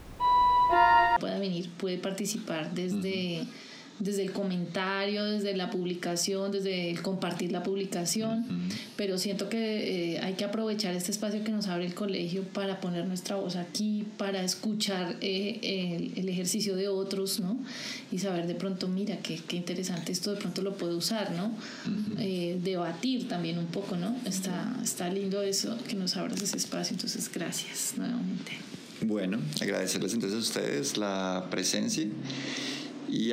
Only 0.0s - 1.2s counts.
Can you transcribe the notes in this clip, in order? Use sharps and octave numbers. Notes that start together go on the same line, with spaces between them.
B5
F4 A#5